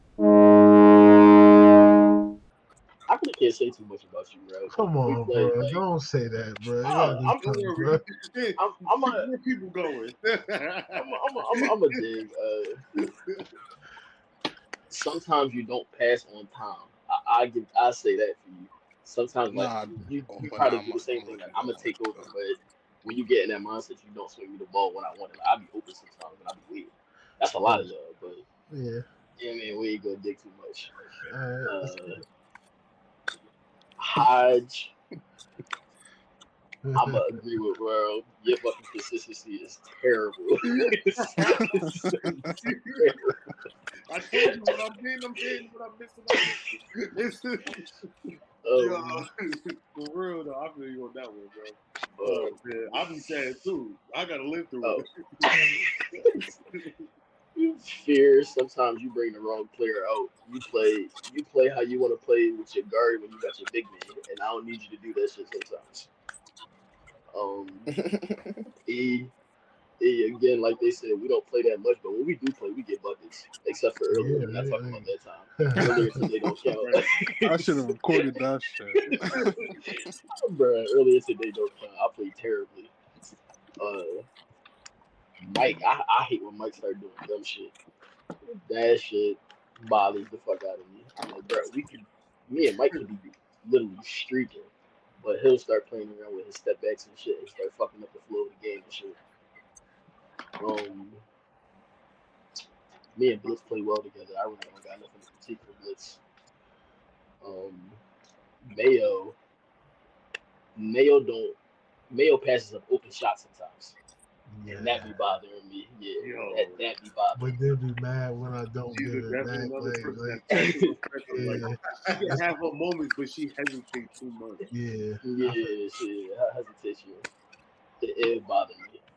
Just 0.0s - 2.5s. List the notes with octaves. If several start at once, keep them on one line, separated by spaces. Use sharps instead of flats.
G#3 D#4